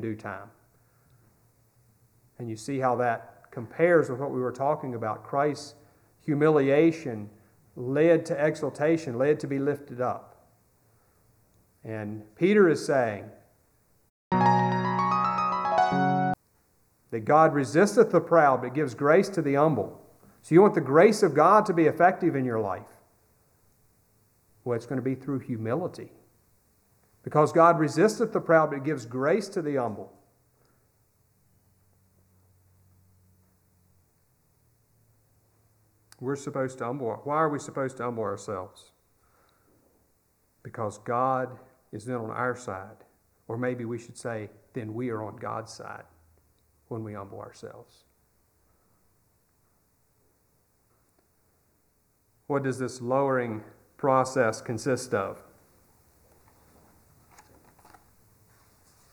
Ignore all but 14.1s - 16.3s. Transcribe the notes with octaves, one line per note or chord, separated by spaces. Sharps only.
B2 F#3 A#5
G#5
A#5
A#5
A#5
B5
C#6
D#6
E6
D#6
B5
G#5
E5
F#5
C#3 F#3